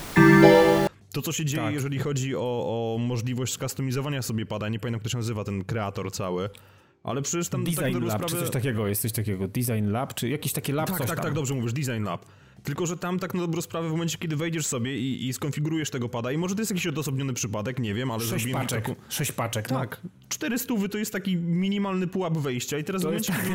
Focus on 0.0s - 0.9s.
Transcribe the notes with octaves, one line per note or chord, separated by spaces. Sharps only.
D3 G3 E4 A#5 A6 C7
G4 B4 D5 E5 G#5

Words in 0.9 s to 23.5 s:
to, co się dzieje, tak. jeżeli chodzi o, o możliwość skustomizowania sobie pada, nie pamiętam, jak to się nazywa, ten kreator cały, ale przecież tam... Design tak Lab, sprawę... czy coś takiego, jest coś takiego, Design Lab, czy jakiś taki lab, Tak, tak, tam. tak, dobrze mówisz, Design Lab. Tylko, że tam tak na dobrą sprawę w momencie, kiedy wejdziesz sobie i, i skonfigurujesz tego pada i może to jest jakiś odosobniony przypadek, nie wiem, ale Sześć paczek, taką... sześć paczek, no. Tak, cztery stówy to jest taki minimalny pułap wejścia i teraz to w momencie, kiedy